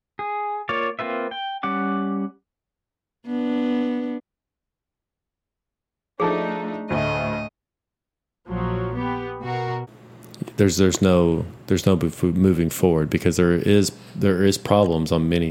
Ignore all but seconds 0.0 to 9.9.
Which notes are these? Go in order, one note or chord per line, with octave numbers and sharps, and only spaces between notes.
G#4
A#3 F4 C#5 D5 F5
A#3 C4 F4 B4 E5
G5
G3 C#4 F#5 D6
B3 D4
F3 A3 D4 D#4 G#4 A4 A5
D2 A2 A3 D#5
A#1 F3 F#3
B3 G4
B2 F#4 A#4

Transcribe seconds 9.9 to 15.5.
there's there's no there's no moving forward because there is there is problems on many